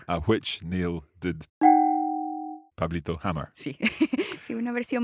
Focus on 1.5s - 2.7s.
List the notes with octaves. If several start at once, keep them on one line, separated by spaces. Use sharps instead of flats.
D#4 F#5 G5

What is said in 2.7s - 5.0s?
Pablito hammer? Sí, sí, una versión